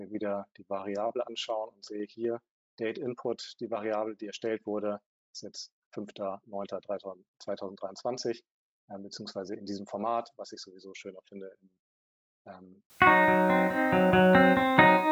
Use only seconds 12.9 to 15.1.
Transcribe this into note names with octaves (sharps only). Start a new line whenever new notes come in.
F#4
F#3 D#4
F#3
C4
C4
F#3
F#3
C4
C4
F#3 D#4